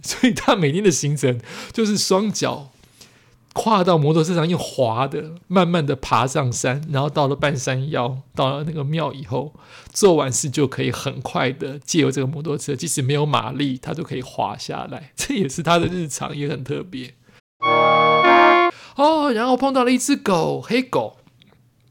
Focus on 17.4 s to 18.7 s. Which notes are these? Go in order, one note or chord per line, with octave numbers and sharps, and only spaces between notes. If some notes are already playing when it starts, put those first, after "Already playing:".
A#2 D#3 C#6
A#3 C#4 D#4 F4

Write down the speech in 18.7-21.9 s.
哦。然后碰到了一只狗，黑狗。